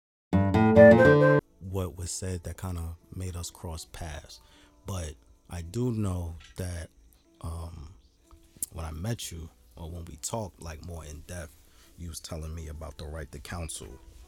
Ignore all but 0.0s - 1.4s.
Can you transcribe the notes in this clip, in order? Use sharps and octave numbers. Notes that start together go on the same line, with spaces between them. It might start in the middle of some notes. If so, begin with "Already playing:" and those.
G2
A2
A2 D5
A#2
C5
D3
C5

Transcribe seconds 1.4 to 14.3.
what was said that kind of made us cross paths, but I do know that um, when I met you or when we talked like more in depth, you was telling me about the right to counsel